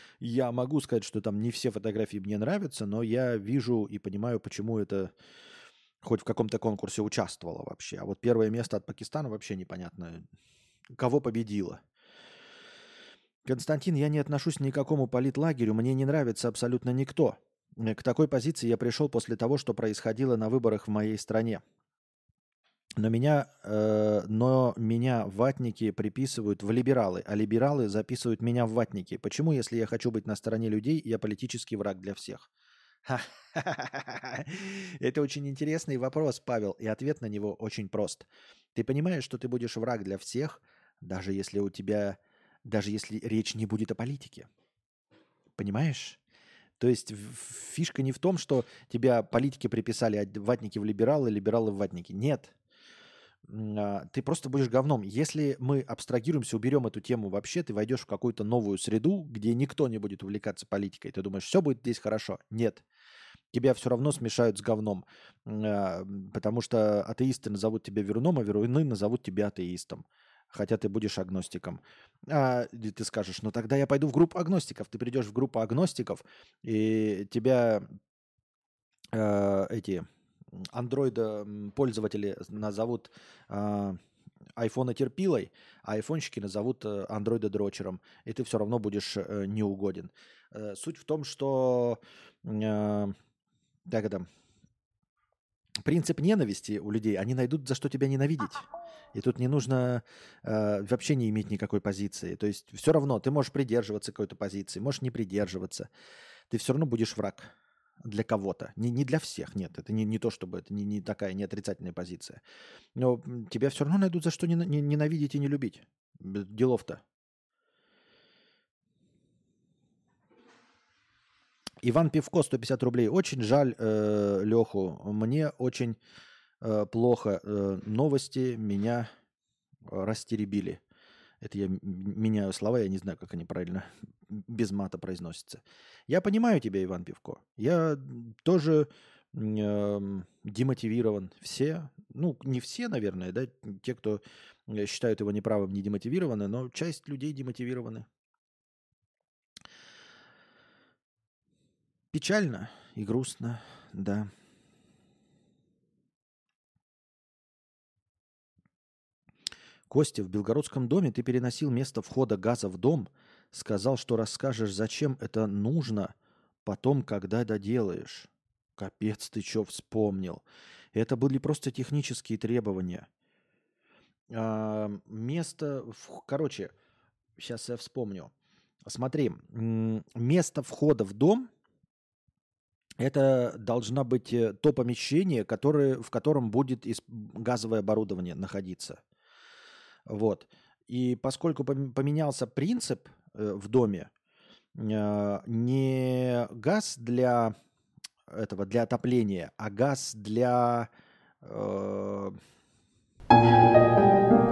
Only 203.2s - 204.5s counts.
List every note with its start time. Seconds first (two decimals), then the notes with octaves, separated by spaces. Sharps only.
203.30 A#2 G#5
203.53 G5
203.63 A#2
203.74 D#5
203.97 G3 G5
204.31 A#3